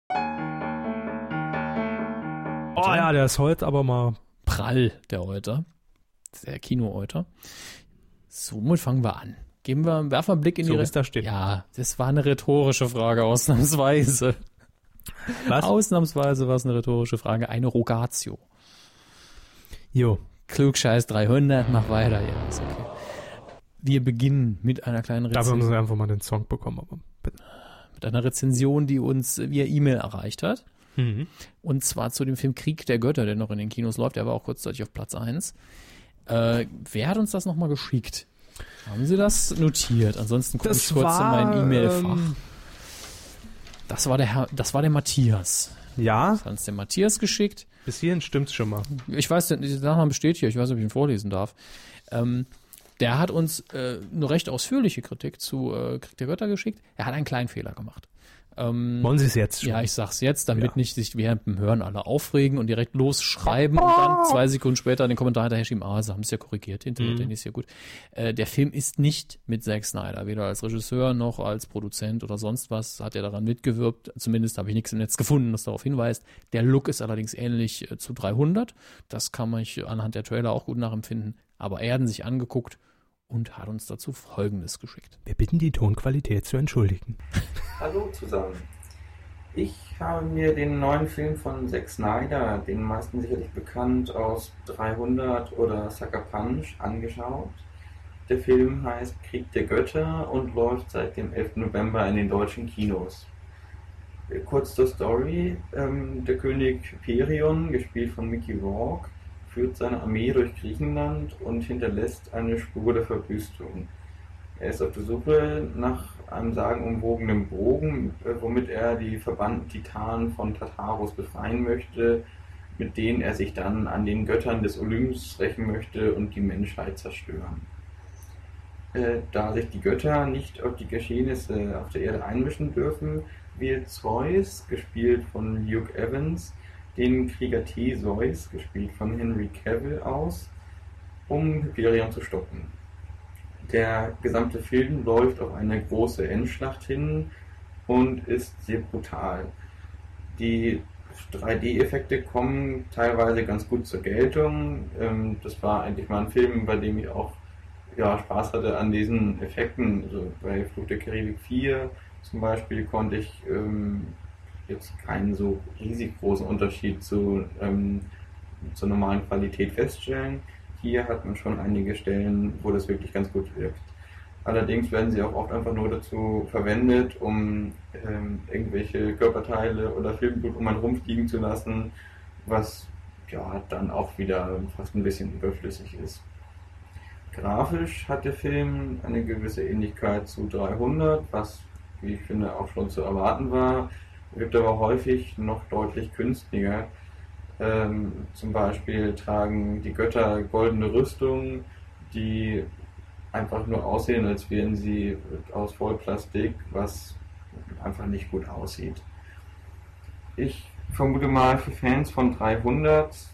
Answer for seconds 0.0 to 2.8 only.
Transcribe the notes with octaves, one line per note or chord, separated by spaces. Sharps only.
F#5
D#2 G#5
D#3
D#2
A3
D#2
D#3
D#2
A3
D#2
D#3
D#2